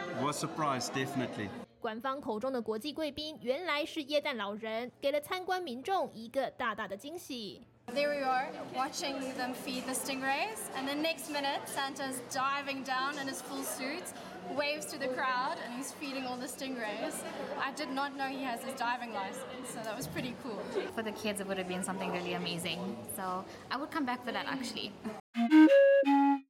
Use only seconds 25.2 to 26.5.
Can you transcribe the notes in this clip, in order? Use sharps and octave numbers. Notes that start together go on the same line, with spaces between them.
A#3
D#4
C#5
C#4